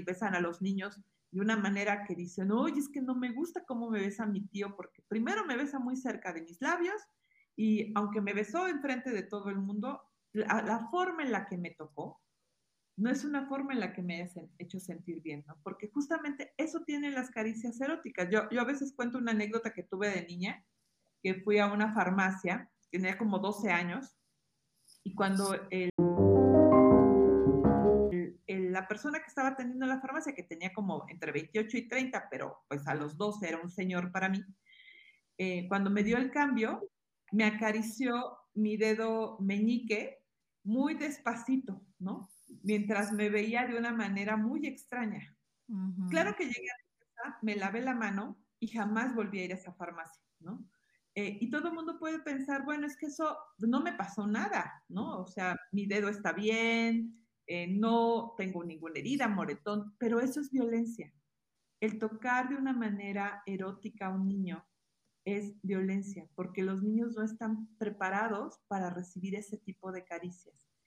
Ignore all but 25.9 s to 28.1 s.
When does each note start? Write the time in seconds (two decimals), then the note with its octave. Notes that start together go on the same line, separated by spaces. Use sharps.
25.98 F3
26.17 G2
26.35 C4
26.54 D#4
26.72 C3 C6
26.91 C#2
27.09 G3
27.27 C#4
27.46 C#3
27.64 C#2
27.83 G#3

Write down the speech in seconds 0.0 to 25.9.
besan a los niños de una manera que dicen, oye, es que no me gusta cómo me besa mi tío, porque primero me besa muy cerca de mis labios y aunque me besó enfrente de todo el mundo, la, forma en la que me tocó no es una forma en la que me ha hecho sentir bien, ¿no? Porque justamente eso tienen las caricias eróticas. Yo, yo a veces cuento una anécdota que tuve de niña, que fui a una farmacia, tenía como 12 años, y cuando